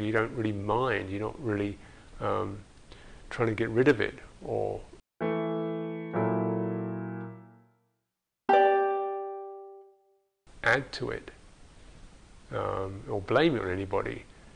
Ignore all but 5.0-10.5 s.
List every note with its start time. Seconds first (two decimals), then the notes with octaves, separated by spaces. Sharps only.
5.21 E3 A3
6.13 A#2 F#3 A#3 E4 A4
8.49 G4 D5